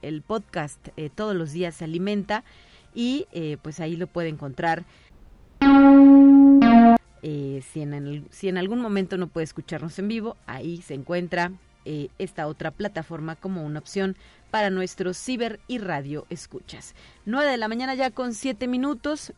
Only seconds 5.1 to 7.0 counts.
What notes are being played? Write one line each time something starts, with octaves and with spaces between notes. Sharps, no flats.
C#4
A#3